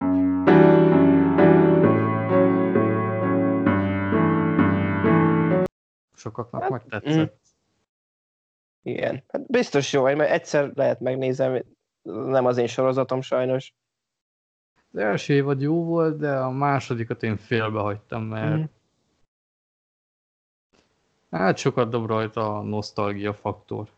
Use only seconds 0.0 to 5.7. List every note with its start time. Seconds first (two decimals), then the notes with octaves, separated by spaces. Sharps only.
0.01 F#2
0.47 E3 G3 D4 F#4
0.92 F#2
1.38 E3 G3 D4 F#4
1.83 A2
2.29 F#3 C#4
2.75 A2
3.21 F#3 C#4
3.66 G2
4.12 E3 A3
4.59 G2
5.04 E3 A3
5.50 F#3